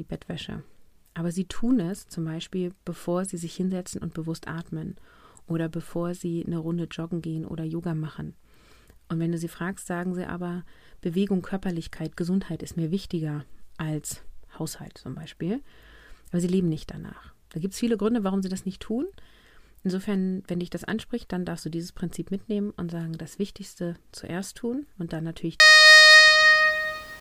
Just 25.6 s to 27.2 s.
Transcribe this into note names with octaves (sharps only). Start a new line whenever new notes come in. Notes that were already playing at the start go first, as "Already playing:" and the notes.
Already playing: D#5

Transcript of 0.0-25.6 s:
Bettwäsche. Aber sie tun es zum Beispiel, bevor sie sich hinsetzen und bewusst atmen oder bevor sie eine Runde joggen gehen oder Yoga machen. Und wenn du sie fragst, sagen sie aber, Bewegung, Körperlichkeit, Gesundheit ist mir wichtiger als Haushalt zum Beispiel. Aber sie leben nicht danach. Da gibt es viele Gründe, warum sie das nicht tun. Insofern, wenn dich das anspricht, dann darfst du dieses Prinzip mitnehmen und sagen, das Wichtigste zuerst tun und dann natürlich